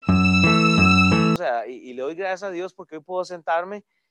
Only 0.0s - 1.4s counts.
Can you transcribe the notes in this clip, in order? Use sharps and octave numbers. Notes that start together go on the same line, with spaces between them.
F#2 E6
E3 A3
F#2
E3 A3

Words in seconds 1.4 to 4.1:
O sea, y, le doy gracias a Dios porque hoy puedo sentarme